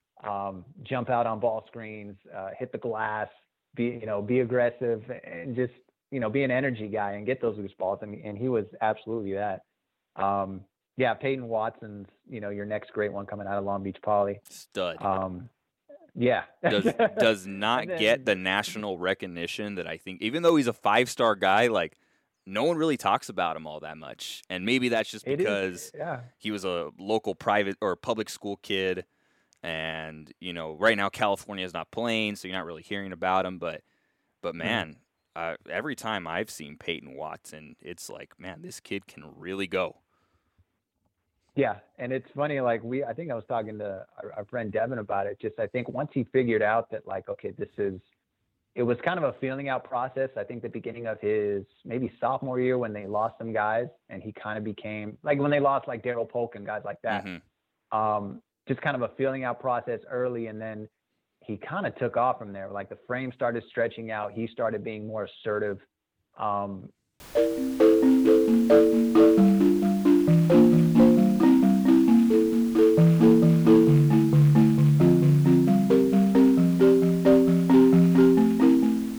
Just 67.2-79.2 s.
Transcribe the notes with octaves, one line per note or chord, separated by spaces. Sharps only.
E4 A#4 D5
C4
E4 A4 C5
C4
E4 A4 C5
A#3
E4 A4 D5
A#3
E4 A4 D5
G3
D4 F4
G3
D4 F4
E3
A#3 D4 F4 C5
E3
A#3 D4 F4 C5
G3
C4 E4
G3
C4 E4
A#3
E4 A4
A#3
E4 A4
E3
A#3 E4 A4
E3
A#3 E4 A4
D3
A3 E4
D3
A3 E4
D3
F3 C4 F4
D3
F3 C4 F4
G3
C4 G4 A#4
G3
C4 G4 A#4
F3
C4 G4 D5
F3
C4 G4 D5
F3
C4 G4
F3
C4 G4
A3
C4 E4 A#4
A3